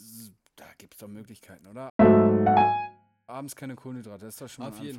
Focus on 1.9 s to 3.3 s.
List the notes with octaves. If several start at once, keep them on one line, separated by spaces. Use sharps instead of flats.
G#2 F#3 A3 E5
F#5
G#5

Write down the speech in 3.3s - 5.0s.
Abends keine Kohlenhydrate, das ist doch schon mal Auf ein jeden.